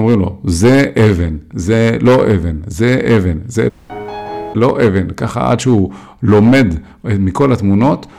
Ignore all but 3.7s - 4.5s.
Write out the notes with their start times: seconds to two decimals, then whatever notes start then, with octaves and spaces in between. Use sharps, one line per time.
3.90 G#2 F#5
4.08 G#5
4.26 E3 G#3 G#5